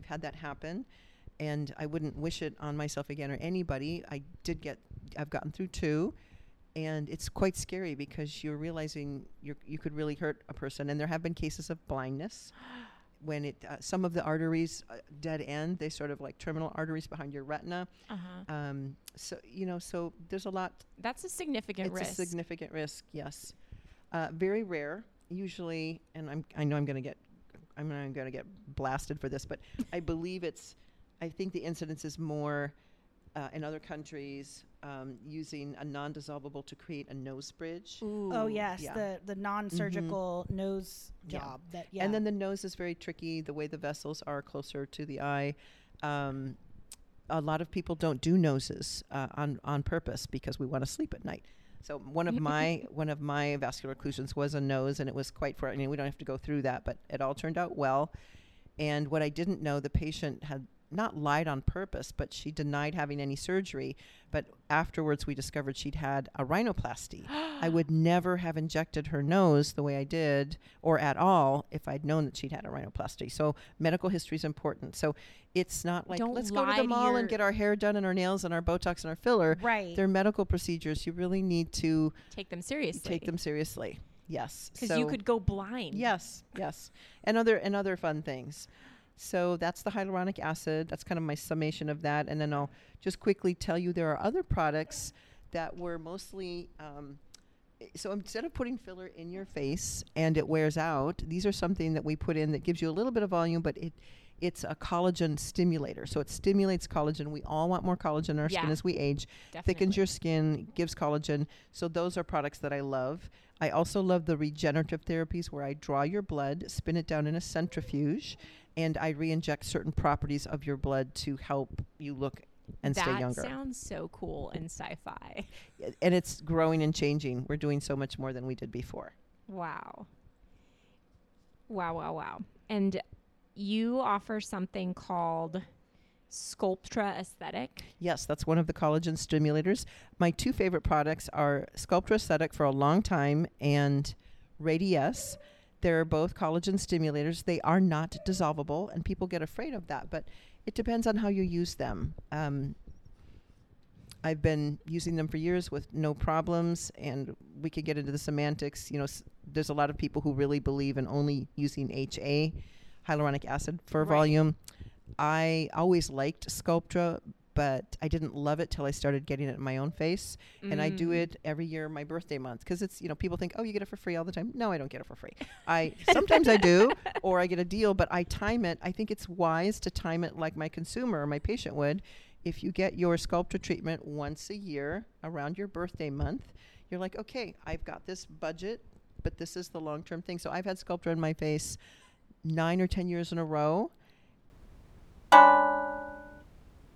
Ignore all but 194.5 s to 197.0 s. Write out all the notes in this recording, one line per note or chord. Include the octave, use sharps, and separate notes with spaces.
G#3 C#4 D4 B4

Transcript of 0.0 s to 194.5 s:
I've had that happen, and I wouldn't wish it on myself again or anybody. I did get, I've gotten through two, and it's quite scary because you're realizing you're, you could really hurt a person, and there have been cases of blindness. When it, uh, some of the arteries uh, dead end, they sort of like terminal arteries behind your retina. Uh-huh. Um, so you know, so there's a lot. That's a significant it's risk. a significant risk. Yes, uh, very rare. Usually, and I'm I know I'm going to get I'm going to get blasted for this, but I believe it's. I think the incidence is more uh, in other countries um, using a non-dissolvable to create a nose bridge. Oh yes, yeah. the the non-surgical nose Yeah. job. That yeah. And then the nose is very tricky. The way the vessels are closer to the eye. Um, a lot of people don't do noses uh, on on purpose because we want to sleep at night. So one of my one of my vascular occlusions was a nose, and it was quite for. I mean, we don't have to go through that, but it all turned out well. And what I didn't know, the patient had not lied on purpose, but she denied having any surgery. But afterwards, we discovered she'd had a rhinoplasty. I would never have injected her nose the way I did, or at all, if I'd known that she'd had a rhinoplasty. So medical history is important. So it's not like Don't let's go to the mall your- and get our hair done and our nails and our Botox and our filler. right. They're medical procedures. You really need to Take them seriously. take them seriously. Yes. Because so you could go blind. Yes, yes, and other and other fun things. So that's the hyaluronic acid. That's kind of my summation of that, and then I'll just quickly tell you there are other products that were mostly. Um, so instead of putting filler in your face and it wears out, these are something that we put in that gives you a little bit of volume, but it it's a collagen stimulator. So it stimulates collagen. We all want more collagen in our skin as we age Definitely. thickens your skin, gives collagen. So those are products that I love. I also love the regenerative therapies where I draw your blood, spin it down in a centrifuge, and I re-inject certain properties of your blood to help you look and that stay younger. That sounds so cool in sci-fi. and it's growing and changing. We're doing so much more than we did before. Wow. Wow, wow, wow. And you offer something called Sculptra Aesthetic. Yes, that's one of the collagen stimulators. My two favorite products are Sculptra Aesthetic for a long time and Radiesse. They're both collagen stimulators. They are not dissolvable, and people get afraid of that, but it depends on how you use them. Um, I've been using them for years with no problems, and we could get into the semantics. You know, s- there's a lot of people who really believe in only using HA, hyaluronic acid, for Right. volume. I always liked Sculptra, but I didn't love it till I started getting it in my own face. And I do Mm. it every year, my birthday month, because it's you know people think, oh, you get it for free all the time. No, I don't get it for free. I sometimes I do, or I get a deal, but I time it. I think it's wise to time it like my consumer or my patient would. If you get your Sculptra treatment once a year around your birthday month, you're like, okay, I've got this budget, but this is the long term thing. So I've had Sculptra in my face nine or ten years in a row.